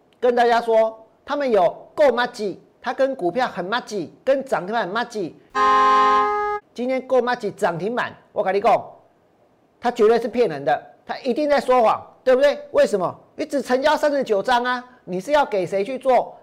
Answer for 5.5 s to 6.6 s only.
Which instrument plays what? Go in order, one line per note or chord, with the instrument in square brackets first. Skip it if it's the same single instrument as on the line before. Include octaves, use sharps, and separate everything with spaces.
[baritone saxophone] C4 [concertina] G#4